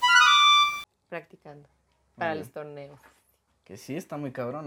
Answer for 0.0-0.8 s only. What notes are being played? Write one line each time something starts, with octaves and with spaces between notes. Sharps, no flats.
B5
F6
F#6
D#6
D6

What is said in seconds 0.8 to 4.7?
practicando para los torneos. Que sí está muy cabrón.